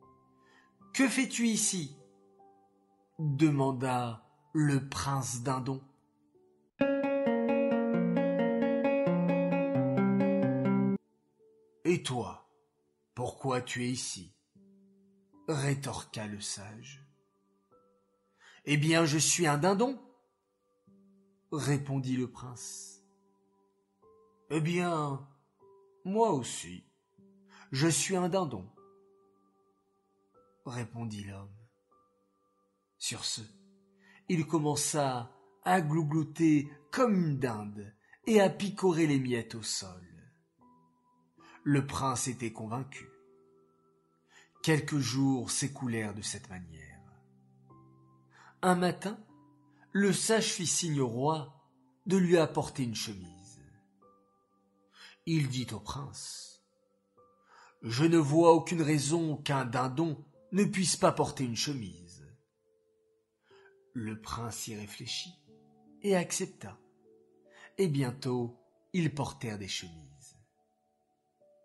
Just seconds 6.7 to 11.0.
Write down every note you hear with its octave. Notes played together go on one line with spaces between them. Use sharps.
C#4
C#4
A#3
C#4
A#3
F3
C#4
A#3
C#4
C#4
F3
C#4
C#4
C3
G3
C#4
C3
G3